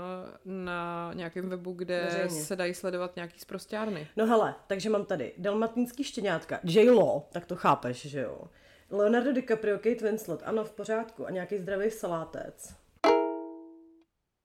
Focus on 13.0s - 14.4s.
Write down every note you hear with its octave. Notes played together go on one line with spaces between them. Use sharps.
E4 G#4 A#4